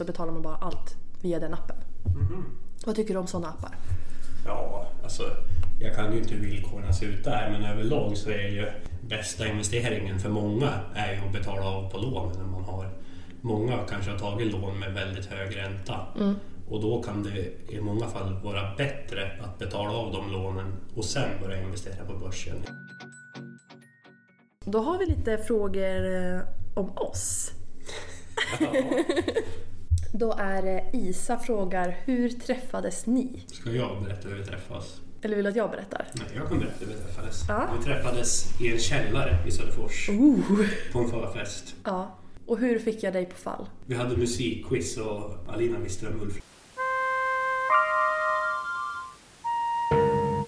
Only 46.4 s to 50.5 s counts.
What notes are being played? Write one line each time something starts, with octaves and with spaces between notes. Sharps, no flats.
C5
D#5 C6 D6 F6
A#5
G1 C#2 F#2 A#4